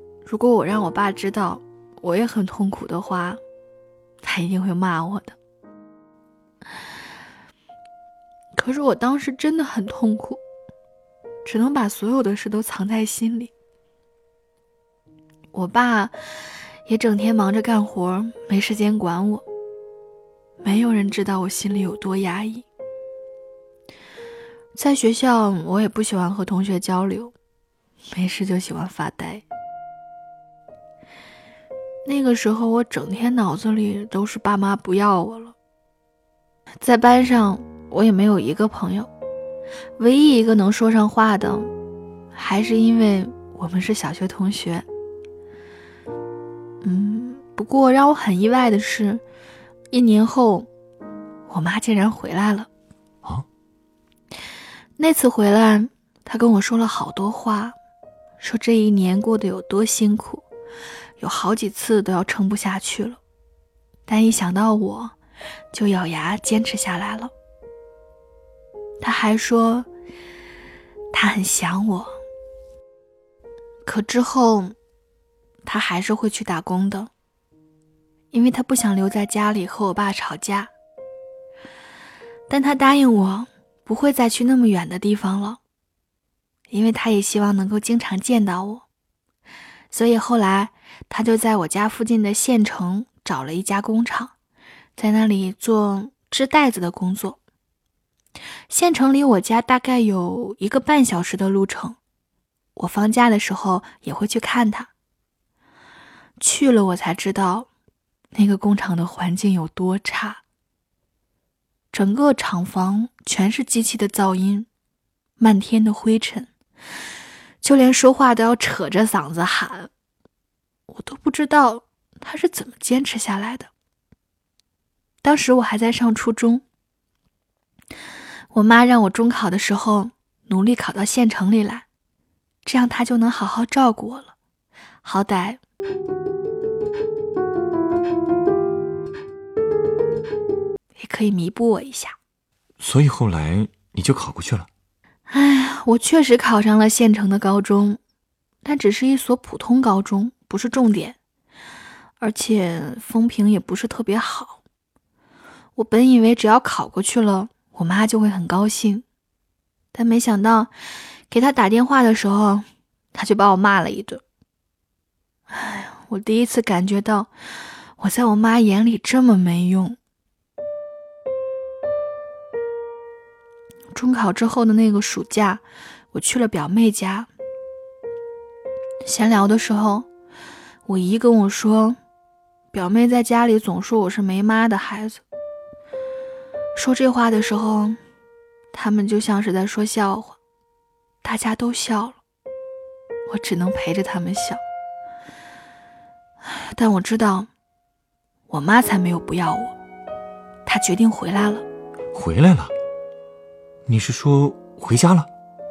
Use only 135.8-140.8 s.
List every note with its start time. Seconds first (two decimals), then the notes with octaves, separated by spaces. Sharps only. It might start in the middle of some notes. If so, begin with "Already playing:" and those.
Already playing: G4
135.90 F#4
136.08 F#4
136.26 G4
136.45 A4
136.63 A4
136.81 G#4
137.00 A4
137.18 G#4
137.36 F#4
137.55 F4
137.73 E4
137.91 F4
138.10 E4
138.29 F4
138.47 G4
139.57 A4
139.71 G#4
139.85 A4
139.99 A#4
140.12 A4
140.31 G#4
140.49 G4